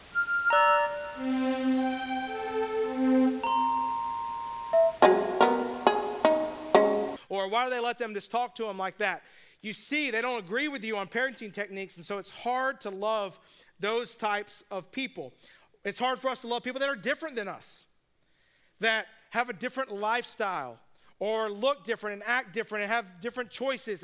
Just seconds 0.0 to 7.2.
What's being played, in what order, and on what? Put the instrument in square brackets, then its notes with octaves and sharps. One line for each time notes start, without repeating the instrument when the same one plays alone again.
[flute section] F6
[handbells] D5 A#5 [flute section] E6 F#6
[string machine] C4
G5
A4
C4
[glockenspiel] A#5 C6
[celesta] E5
[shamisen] F#3 G#3 G#4
B3 A#4
G#4
D#4
G#3 C#4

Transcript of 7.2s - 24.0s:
Or why do they let them just talk to them like that? You see, they don't agree with you on parenting techniques, and so it's hard to love those types of people. It's hard for us to love people that are different than us, that have a different lifestyle or look different and act different and have different choices.